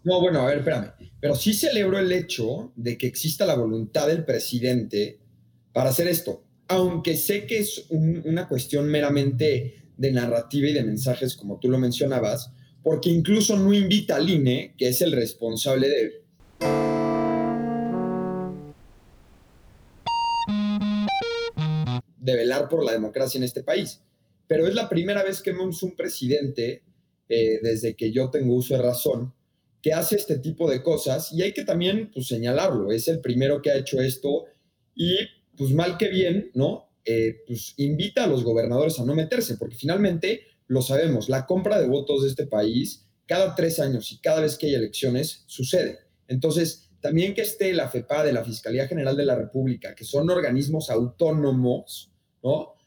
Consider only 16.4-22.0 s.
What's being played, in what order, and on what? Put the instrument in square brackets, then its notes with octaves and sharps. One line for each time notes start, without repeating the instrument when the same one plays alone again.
[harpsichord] D3 C5 [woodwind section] A#3 [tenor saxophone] E4
[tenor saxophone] F#3
[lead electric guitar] A#5
G#3
G#3
G5
A#4
D#3
B2